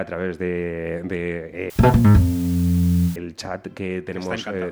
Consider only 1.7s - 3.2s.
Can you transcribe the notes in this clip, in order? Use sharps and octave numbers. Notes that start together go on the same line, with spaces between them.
A#2
B2
A#2
G#2
F2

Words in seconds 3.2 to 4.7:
el chat que tenemos eh,